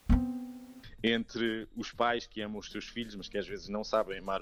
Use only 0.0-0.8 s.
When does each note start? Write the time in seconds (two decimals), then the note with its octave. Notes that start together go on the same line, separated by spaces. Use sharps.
0.09 B3 C4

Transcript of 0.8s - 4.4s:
entre os pais que amam os seus filhos, mas que às vezes não sabem amar